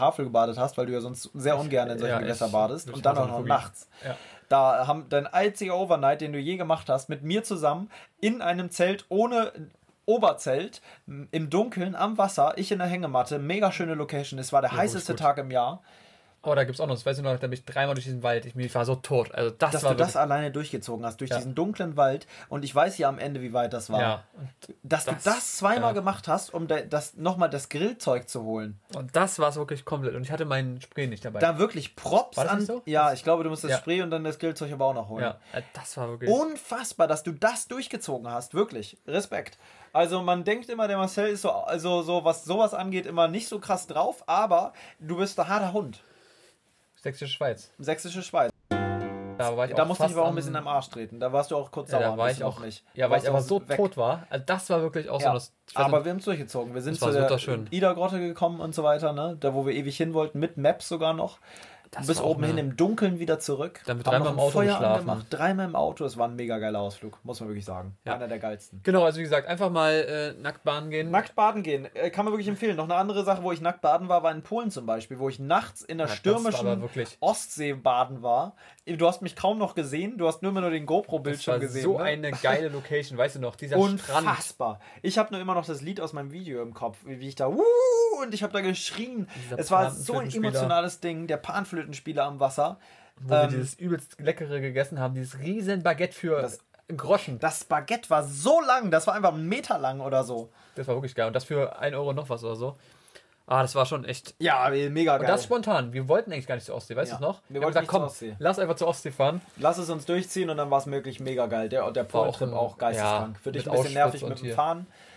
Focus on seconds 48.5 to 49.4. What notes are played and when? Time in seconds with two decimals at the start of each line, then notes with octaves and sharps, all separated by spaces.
48.71 G2 F4
49.01 G2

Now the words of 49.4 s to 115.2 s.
Da war ich da musste ich aber auch ein bisschen am Arsch treten. Da warst du auch kurz Ja, sauer. da ein war ich auch mich. Ja, Da weil ich aber so weg. tot war. Also das war wirklich auch Ja. so. Das, aber nicht, wir haben es durchgezogen. Wir sind zu der. Ida-Grotte gekommen und so weiter, ne? Da, wo wir ewig hin wollten, mit Maps sogar noch. Das bis oben hin im Dunkeln wieder zurück. Dann mit Haben dreimal im Auto Feuer geschlafen. angemacht, dreimal im Auto. Es war ein mega geiler Ausflug, muss man wirklich sagen. Ja. Einer der geilsten. Genau, also wie gesagt, einfach mal äh, nackt baden gehen. Nackt baden gehen, äh, kann man wirklich empfehlen. Noch eine andere Sache, wo ich nackt baden war, war in Polen zum Beispiel, wo ich nachts in der Ja, stürmischen Ostsee baden war. Du hast mich kaum noch gesehen, du hast nur immer nur den GoPro-Bildschirm gesehen. so ne? eine geile Location, weißt du noch? Dieser Strand. Unfassbar. Ich habe nur immer noch das Lied aus meinem Video im Kopf, wie ich da wuh, und ich habe da geschrien. Dieser Es war so ein emotionales Ding, der Panflötenspieler am Wasser. Wo wir Ähm, dieses übelst leckere gegessen haben, dieses riesen Baguette für Das- Groschen. das Baguette war so lang, das war einfach einen Meter lang oder so. Das war wirklich geil. Und das für 1 Euro noch was oder so. Ah, das war schon echt. Ja, mega geil. Und das spontan. Wir wollten eigentlich gar nicht zur Ostsee, weißt Ja. du noch? Wir haben wollten nicht zur Ostsee. lass einfach zur Ostsee fahren. Lass es uns durchziehen und dann war es möglich mega geil. Der, der War auch auch geisteskrank. ja, Für dich ein bisschen Auschwitz nervig mit dem hier. Fahren.